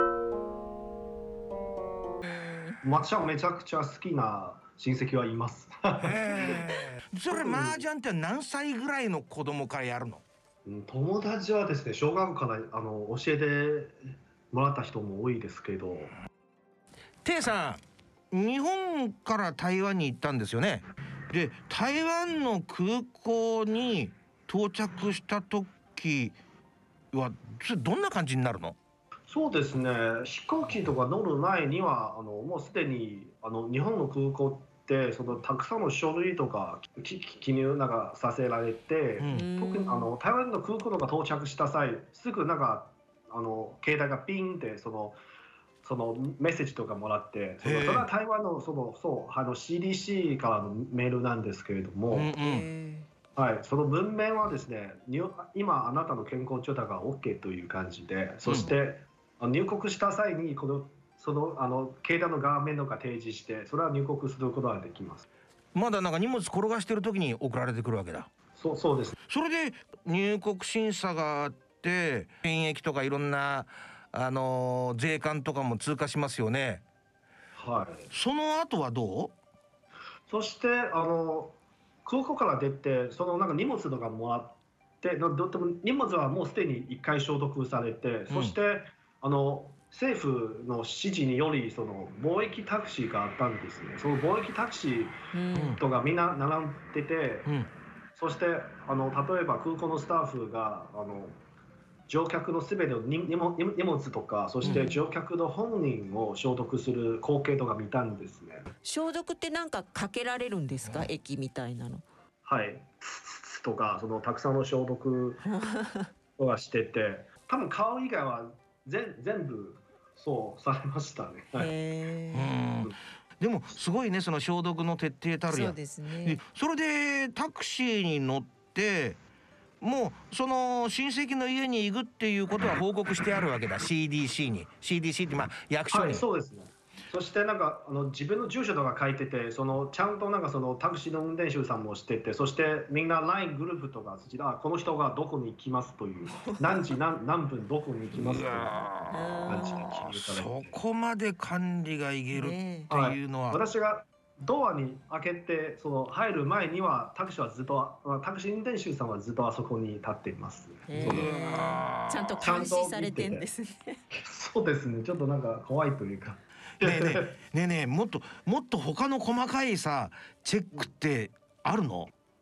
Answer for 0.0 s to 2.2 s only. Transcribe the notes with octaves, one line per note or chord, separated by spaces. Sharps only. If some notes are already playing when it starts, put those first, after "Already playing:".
Already playing: A#3 F4 A#4 C#5
G#3
G3
F#3
F3